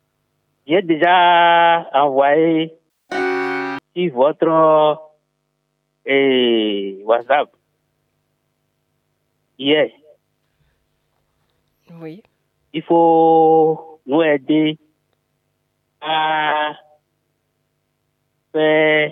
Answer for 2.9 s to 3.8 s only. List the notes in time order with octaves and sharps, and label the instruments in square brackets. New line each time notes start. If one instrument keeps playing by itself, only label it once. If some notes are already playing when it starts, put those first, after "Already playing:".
[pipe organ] C#3 G4 [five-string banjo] F#4 [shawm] F#5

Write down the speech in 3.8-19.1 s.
sur votre et WhatsApp hier. Oui. Il faut nous aider à faire